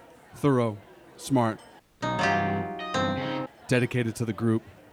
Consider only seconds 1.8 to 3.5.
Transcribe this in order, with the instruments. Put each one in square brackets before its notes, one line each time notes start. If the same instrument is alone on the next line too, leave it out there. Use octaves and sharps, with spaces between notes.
[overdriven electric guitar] B1 [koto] D#4
[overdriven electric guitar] G2 E3 [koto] F#3 F4 G4
[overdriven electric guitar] D#5
[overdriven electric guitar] E2 G2 [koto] C4
[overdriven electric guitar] C#3 D#4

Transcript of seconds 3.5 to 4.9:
dedicated to the group,